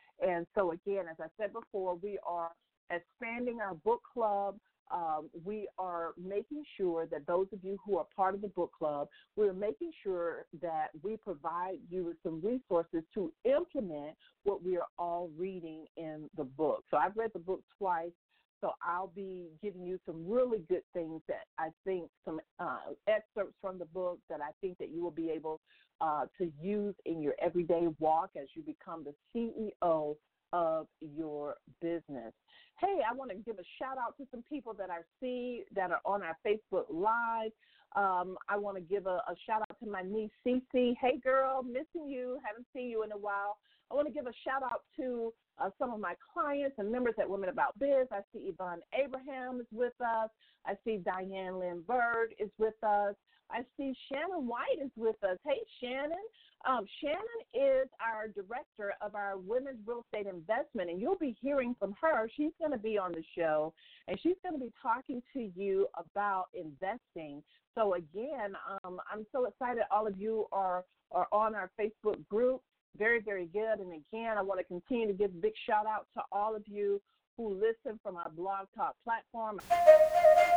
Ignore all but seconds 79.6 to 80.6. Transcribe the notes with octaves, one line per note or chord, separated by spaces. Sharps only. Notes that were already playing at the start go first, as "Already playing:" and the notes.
F5
D#5
F5
D#5
F5